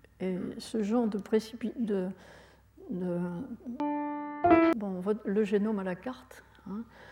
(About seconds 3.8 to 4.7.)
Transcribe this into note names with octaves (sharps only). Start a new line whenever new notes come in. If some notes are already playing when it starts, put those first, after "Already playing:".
Already playing: D4
F4
E4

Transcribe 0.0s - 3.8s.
Et ce genre de, de, de